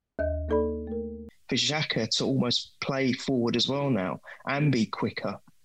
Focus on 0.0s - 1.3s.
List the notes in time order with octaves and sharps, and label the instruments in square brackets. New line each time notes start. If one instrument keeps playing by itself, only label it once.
[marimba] D#2 D#5 G6
D#2 A#3 D#4 A4 D5 B5
A3 A#4